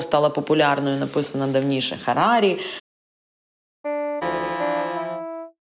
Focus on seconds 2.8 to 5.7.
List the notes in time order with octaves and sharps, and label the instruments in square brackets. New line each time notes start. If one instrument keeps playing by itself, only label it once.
[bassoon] D4
[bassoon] D2 [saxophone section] E3 F3
[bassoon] D4
E4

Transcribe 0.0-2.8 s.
стала популярною, написана давніше Харарі,